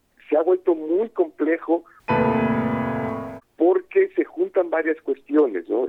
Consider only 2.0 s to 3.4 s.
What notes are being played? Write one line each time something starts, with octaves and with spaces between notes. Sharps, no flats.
F1 D#2 A2 B4 A5 D#7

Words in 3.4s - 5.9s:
porque se juntan varias cuestiones, ¿no?